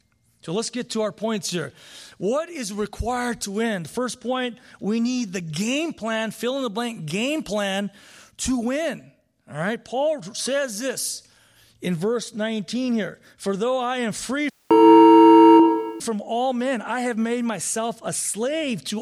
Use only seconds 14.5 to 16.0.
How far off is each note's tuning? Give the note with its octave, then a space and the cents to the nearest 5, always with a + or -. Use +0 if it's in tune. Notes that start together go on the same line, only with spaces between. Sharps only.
E4 +0 A4 +15 A#5 +0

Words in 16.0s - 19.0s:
from all men, I have made myself a slave to